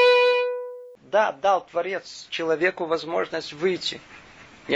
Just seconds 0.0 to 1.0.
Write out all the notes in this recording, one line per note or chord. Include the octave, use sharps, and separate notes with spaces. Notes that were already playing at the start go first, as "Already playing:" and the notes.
Already playing: B4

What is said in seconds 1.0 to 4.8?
да, дал Творец человеку возможность выйти. И